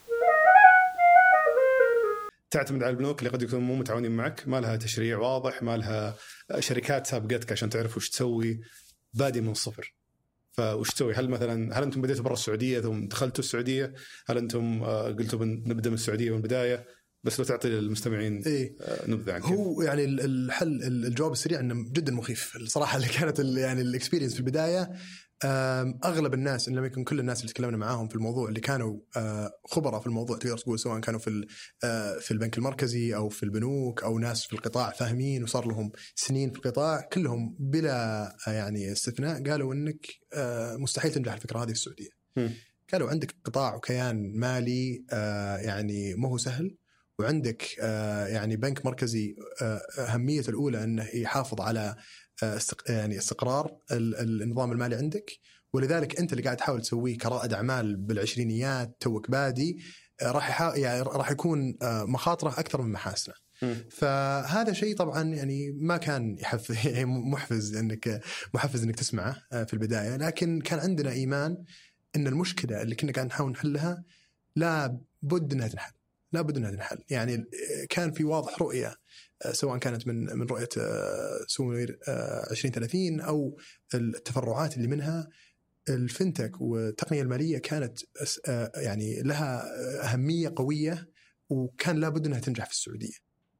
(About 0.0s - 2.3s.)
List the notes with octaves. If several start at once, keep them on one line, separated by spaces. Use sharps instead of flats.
A#4
F5
D#5
F#5
G#5
F#5
F5
F#5
D#5
A#4
C5
A#4
A#4
G#4